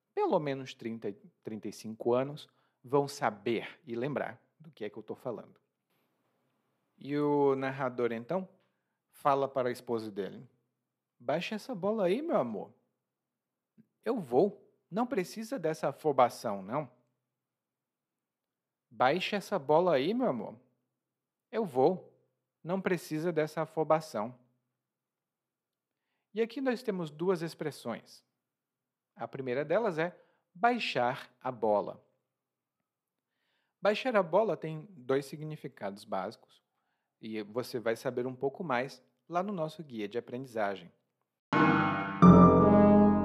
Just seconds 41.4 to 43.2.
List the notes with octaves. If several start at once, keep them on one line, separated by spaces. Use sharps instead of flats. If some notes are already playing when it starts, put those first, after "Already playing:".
G2 D#3 E3
F1 E2 D6
G#3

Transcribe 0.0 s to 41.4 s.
pelo menos 30, 35 anos vão saber e lembrar do que é que eu estou falando. E o narrador, então, fala para a esposa dele: Baixa essa bola aí, meu amor. Eu vou. Não precisa dessa afobação, não. Baixe essa bola aí, meu amor. Eu vou não precisa dessa afobação. E aqui nós temos duas expressões. A primeira delas é baixar a bola. Baixar a bola tem dois significados básicos e você vai saber um pouco mais lá no nosso guia de aprendizagem.